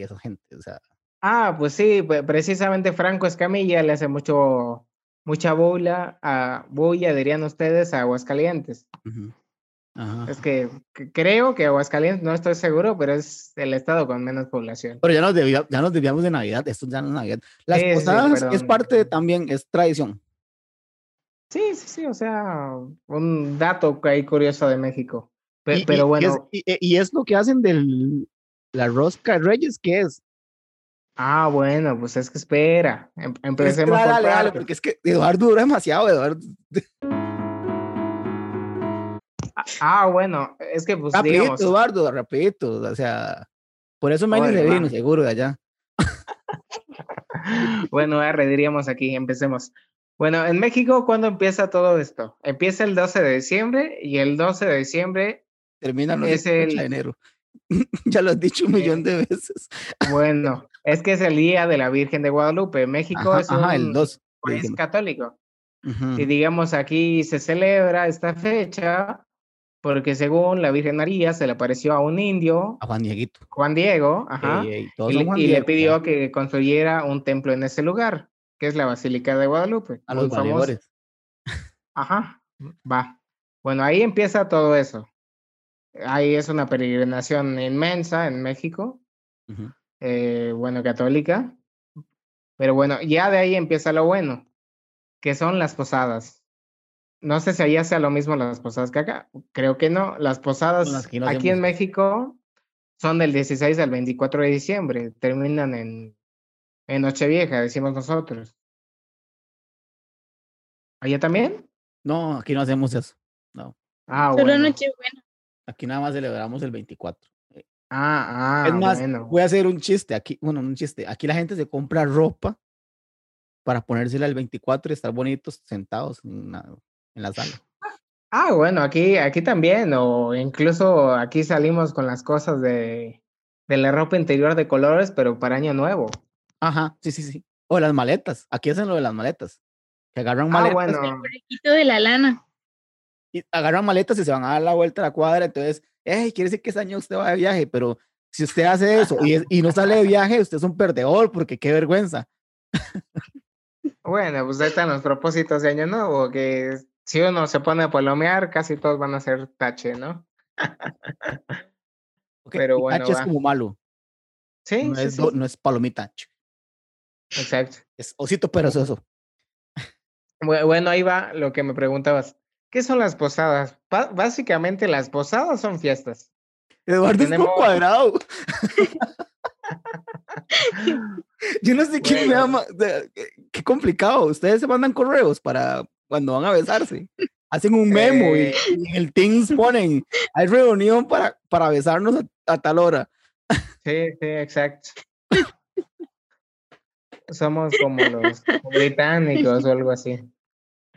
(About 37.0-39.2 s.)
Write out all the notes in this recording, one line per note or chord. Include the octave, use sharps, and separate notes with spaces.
C#4
G#2 E4
G#2 E4
F#4
G#2 E4
G#2 E4
G#2 F#4
G#2 F#4
F#4
G#2 E4